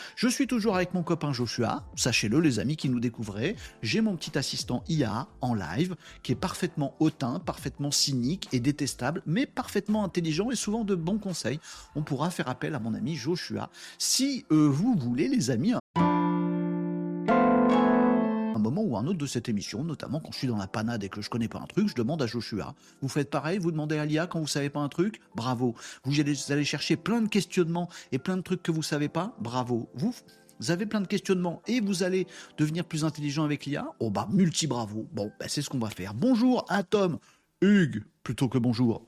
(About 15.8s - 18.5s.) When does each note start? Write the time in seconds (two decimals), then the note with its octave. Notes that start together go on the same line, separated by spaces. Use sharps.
15.96 F3 D4 B5 D6
17.28 A3 B3 C5 F5
17.69 C#5 E5 G#5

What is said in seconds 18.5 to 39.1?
un moment ou un autre de cette émission, notamment quand je suis dans la panade et que je connais pas un truc, je demande à Joshua. Vous faites pareil, vous demandez à l'IA quand vous savez pas un truc, bravo. Vous allez, chercher plein de questionnements et plein de trucs que vous savez pas, bravo. Vous avez plein de questionnements et vous allez devenir plus intelligent avec l'IA Oh bah, multi-bravo. Bon, bah, c'est ce qu'on va faire. Bonjour à Tom. Hugues, plutôt que bonjour.